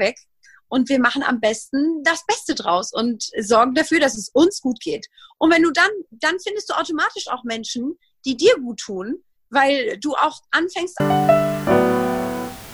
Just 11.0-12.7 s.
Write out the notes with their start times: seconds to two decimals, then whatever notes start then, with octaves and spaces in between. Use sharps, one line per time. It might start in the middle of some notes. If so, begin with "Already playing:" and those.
Already playing: D3 G3 D4
11.10 F#5
11.29 E5
11.67 A2 F#3 B3 D5